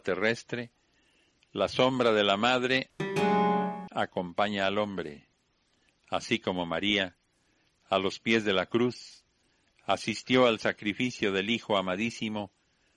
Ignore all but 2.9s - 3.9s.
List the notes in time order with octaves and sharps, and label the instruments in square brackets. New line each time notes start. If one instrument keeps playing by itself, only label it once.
[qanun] G3
[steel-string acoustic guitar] C#3 F#3 A3 D4 [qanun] G#3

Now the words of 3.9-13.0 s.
acompaña al hombre, así como María, a los pies de la cruz, asistió al sacrificio del Hijo amadísimo